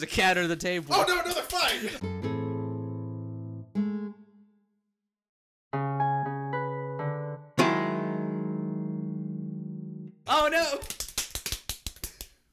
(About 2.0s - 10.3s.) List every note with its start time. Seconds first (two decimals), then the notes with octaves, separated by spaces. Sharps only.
2.01 F#2 A4
2.22 A2 E3 C4 G#4 A4
3.75 G#3 A3
5.73 C#3
6.00 G#5
6.25 C#3
6.53 B4
6.99 D3
7.59 D#3 F#3 G#3 E4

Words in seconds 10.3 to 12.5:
Oh no!